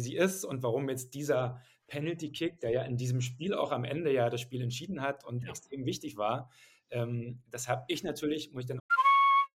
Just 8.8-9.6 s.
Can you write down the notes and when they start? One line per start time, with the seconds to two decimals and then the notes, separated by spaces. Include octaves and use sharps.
8.91 F6
8.97 C6
9.04 C#6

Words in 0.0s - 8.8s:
sie ist und warum jetzt dieser Penalty-Kick, der ja in diesem Spiel auch am Ende ja das Spiel entschieden hat und ja. extrem wichtig war, ähm, das habe ich natürlich, muss ich dann